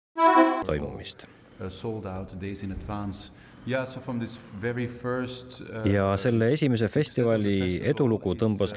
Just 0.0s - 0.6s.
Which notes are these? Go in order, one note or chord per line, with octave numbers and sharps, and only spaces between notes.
E4
F#4
C4 E4